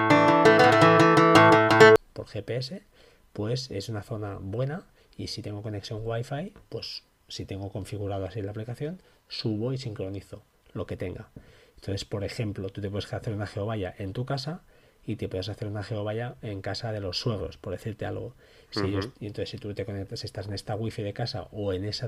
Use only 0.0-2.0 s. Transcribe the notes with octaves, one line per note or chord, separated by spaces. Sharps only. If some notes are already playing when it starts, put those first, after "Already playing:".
Already playing: A2
E3 D4
E3
A2 A3
A2 B3
A3
E3
E3
E3
A2
A2
A2
A3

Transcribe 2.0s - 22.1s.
por GPS, pues es una zona buena y si tengo conexión Wi-Fi, pues si tengo configurado así la aplicación, subo y sincronizo lo que tenga. Entonces, por ejemplo, tú te puedes hacer una geovalla en tu casa y te puedes hacer una geovalla en casa de los suegros, por decirte algo. y entonces, si tú te conectas, estás en esta wifi de casa o en esa